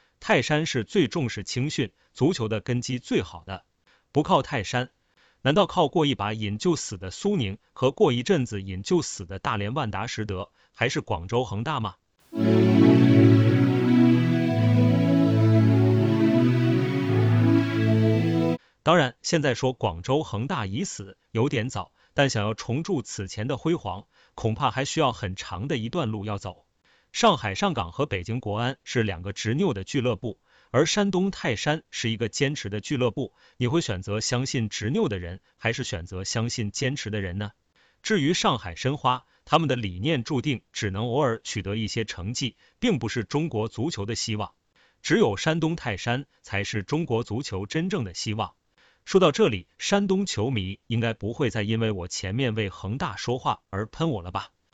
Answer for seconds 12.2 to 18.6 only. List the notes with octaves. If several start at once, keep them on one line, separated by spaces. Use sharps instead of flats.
A2 F#3 A3 C#4 E4
B2 F#3 A3 C#4 E4
A2 F#3 C#4 E4
B2 F#3 C#4
B2 B3 E4
E3 B3 E4
A2 E3 B3 E4
E3 C#4 E4
A2 A3 E4
A2 F#3 C#4
C#3 A3 E4
B2 B3 E4
C#3 F#3 C#4
A2 E3 B3
E3 C#4 E4
A2 A3 E4
E3 B3 E4